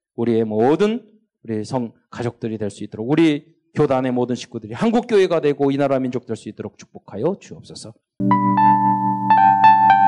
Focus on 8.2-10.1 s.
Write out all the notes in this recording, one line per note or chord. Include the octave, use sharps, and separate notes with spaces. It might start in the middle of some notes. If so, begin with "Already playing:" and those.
Already playing: B2 G3 D4
B5
A5
A5
G5
A5
G5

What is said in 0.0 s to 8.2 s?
우리의 모든 우리 성 가족들이 될 수 있도록 우리 교단의 모든 식구들이 한국 교회가 되고 이 나라 민족 될 수 있도록 축복하여 주옵소서.